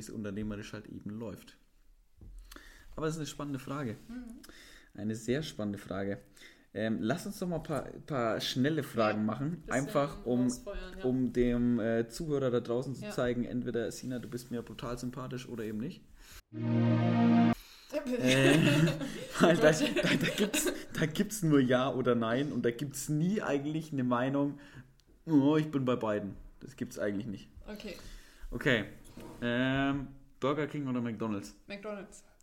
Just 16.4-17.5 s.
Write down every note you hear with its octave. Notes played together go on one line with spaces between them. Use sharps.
A#2 F3 D#4
A#3